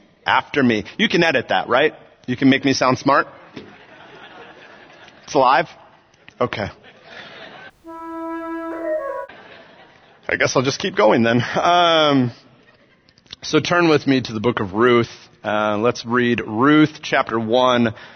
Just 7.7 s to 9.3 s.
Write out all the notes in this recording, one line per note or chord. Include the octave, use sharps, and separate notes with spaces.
E4
E5
D#5
C#5
B4